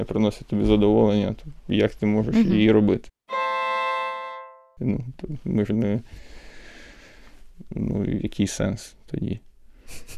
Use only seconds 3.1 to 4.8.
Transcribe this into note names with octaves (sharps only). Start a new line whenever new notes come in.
C5 E5 A5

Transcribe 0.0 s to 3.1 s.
не приносить тобі задоволення, то як ти можеш її робити?